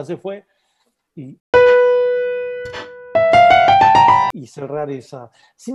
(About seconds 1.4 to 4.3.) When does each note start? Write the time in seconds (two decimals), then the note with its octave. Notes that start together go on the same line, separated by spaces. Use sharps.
1.54 B4
3.15 E5
3.33 F5
3.50 F#5
3.68 G5
3.81 A5
3.95 A#5
4.08 B5